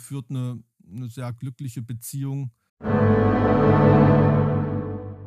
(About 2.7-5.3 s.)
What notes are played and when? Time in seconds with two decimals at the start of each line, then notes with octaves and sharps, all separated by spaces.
2.84 G1 G#2 D3 A3 B3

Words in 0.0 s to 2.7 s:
führt eine, eine sehr glückliche Beziehung,